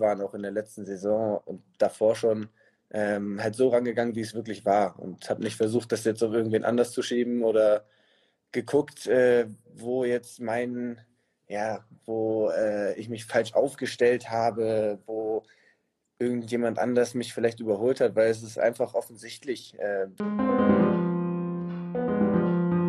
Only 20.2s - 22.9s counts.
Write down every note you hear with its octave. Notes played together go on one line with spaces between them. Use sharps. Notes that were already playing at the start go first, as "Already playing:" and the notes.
Already playing: G#3
C4
B3
G#3
G3
F3
B3
G#3
G3
F3
F3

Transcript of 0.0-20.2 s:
waren, auch in der letzten Saison und davor schon, ähm, halt so rangegangen, wie es wirklich war. Und habe nicht versucht, das jetzt auf irgendwen anders zu schieben oder geguckt, äh, wo jetzt mein, ja, wo äh, ich mich falsch aufgestellt habe, wo irgendjemand anders mich vielleicht überholt hat, weil es ist einfach offensichtlich. Äh,